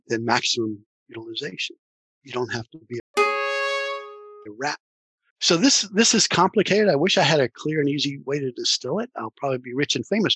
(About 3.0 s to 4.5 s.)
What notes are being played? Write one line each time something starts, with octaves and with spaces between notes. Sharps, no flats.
G#4 C#5